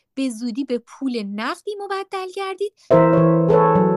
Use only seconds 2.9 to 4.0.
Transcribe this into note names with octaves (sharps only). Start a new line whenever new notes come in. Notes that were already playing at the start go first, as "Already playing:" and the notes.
E3 E4 A#4 C5 E5
E3 C#5
G#4 A4 B4 C#5
F#3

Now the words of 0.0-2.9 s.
به زودی به پول نقدی مبدل گردید